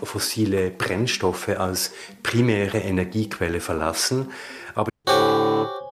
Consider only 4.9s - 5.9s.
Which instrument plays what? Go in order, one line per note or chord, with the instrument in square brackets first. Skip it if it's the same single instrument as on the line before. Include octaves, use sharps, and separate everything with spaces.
[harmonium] A2 D3 [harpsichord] F#4 G4 [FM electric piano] C5 C#5 G#5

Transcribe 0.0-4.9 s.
fossile Brennstoffe als primäre Energiequelle verlassen, aber